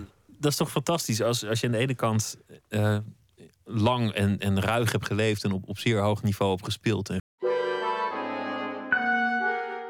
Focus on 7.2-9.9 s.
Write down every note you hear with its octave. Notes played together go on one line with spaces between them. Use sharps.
D3 G3 F#4 A#4 B4 B5 G6
G3 A3 A4 G7
A2 G#3 C4 D4 G#4
A#3 F#5 F#6
G4 G#4 A#4 G#5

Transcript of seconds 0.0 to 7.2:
dat is toch fantastisch als, als je aan de ene kant lang en, en ruig hebt geleefd en op, op zeer hoog niveau hebt gespeeld en